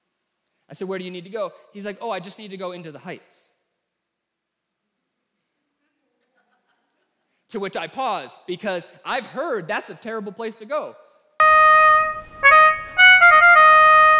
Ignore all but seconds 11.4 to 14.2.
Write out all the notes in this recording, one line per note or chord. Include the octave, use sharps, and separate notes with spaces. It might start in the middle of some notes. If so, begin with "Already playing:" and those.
Already playing: D#5
C#5
D#5
F#5
F5
D#5
F5
D#5